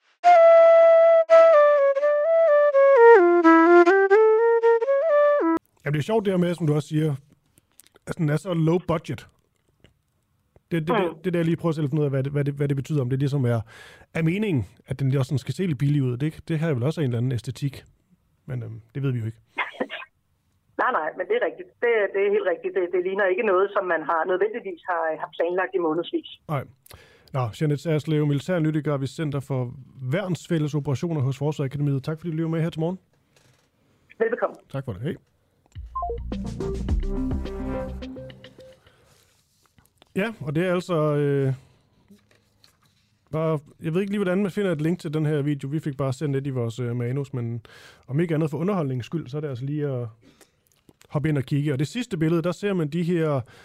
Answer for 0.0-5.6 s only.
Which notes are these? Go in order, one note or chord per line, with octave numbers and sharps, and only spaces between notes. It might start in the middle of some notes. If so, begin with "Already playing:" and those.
F5
E5
E5
D5
C#5
C#5
D5
E5
D5
C#5
A#4
G4
F4
E4
F4
F4
G4
G4
A4
A#4
A#4
A#4
C#5
E5
D5
E4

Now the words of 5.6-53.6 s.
ja, det er sjovt det her med, som du også siger, at den er så low budget. Det, det, mm. det, det der lige prøver at finde ud af, hvad det, hvad, det, hvad det betyder, om det ligesom er, er meningen, at den også skal se lidt billig ud. Det, det har vel også en eller anden æstetik, men øhm, det ved vi jo ikke. Nej, nej, men det er rigtigt. Det, det er helt rigtigt. Det, det ligner ikke noget, som man har nødvendigvis har, har planlagt i månedsvis. Nej. Nå, Janet Særslev, militærnyttiger ved Center for Værnsfælles Operationer hos Forsvarsakademiet. Tak fordi du lever med her til morgen. Velbekomme. Tak for det. Hej. Ja, og det er altså... Øh, bare, jeg ved ikke lige, hvordan man finder et link til den her video. Vi fik bare sendt lidt i vores øh, manus, men om ikke andet for underholdningens skyld, så er det altså lige at hoppe ind og kigge. Og det sidste billede, der ser man de her,